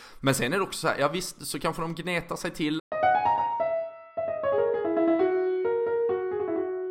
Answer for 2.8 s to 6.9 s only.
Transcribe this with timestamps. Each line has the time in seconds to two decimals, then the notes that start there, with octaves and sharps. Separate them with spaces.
2.92 D#5
3.03 F#5
3.15 G#5
3.25 A#5
3.38 A#5
3.60 E5
4.17 E5
4.28 D#5
4.43 C#5
4.52 G#4
4.58 A#4
4.74 G#4
4.84 E4
4.97 E4
5.07 E4
5.19 F#4
5.65 A#4
5.86 A#4
6.09 F#4
6.31 G#4
6.40 F#4
6.48 E4
6.56 F#4